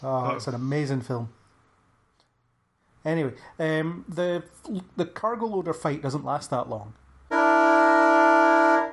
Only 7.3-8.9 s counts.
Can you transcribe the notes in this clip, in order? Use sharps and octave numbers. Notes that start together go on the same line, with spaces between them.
D4 E4 A#4